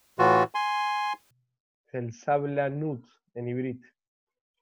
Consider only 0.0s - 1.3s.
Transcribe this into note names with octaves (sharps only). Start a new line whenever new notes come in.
A2 E3 F4 F#4
G#5 C6